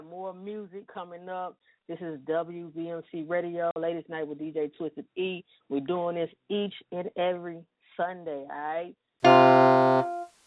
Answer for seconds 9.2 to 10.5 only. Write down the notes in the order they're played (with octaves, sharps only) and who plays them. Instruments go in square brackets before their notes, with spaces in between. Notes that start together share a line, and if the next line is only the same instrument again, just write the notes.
[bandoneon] C3 [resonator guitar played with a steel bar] F4